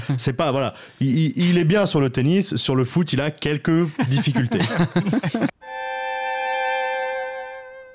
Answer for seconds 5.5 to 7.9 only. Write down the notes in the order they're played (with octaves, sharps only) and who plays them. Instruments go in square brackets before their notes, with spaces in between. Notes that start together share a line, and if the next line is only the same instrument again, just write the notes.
[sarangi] C5 [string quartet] G5 A5